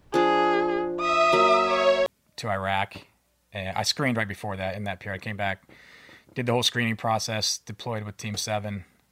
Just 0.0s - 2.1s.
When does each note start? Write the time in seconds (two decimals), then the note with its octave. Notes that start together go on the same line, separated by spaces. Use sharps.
0.14 F3 D4 G#4
1.00 E5 D#6
1.33 F#3 A#3
1.65 C#5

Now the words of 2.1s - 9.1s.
to Iraq. And I screened right before that in that period. I came back, did the whole screening process, deployed with Team Seven,